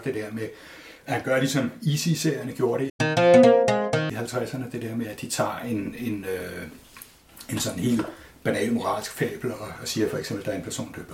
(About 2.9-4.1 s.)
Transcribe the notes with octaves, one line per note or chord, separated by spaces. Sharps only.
D#3
F3
B3
A#3
G#3
D#3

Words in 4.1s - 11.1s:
i 50'erne, det der med, at de tager en, en, øh, en sådan helt banal moralsk fabel og, og siger for eksempel, at der er en person, der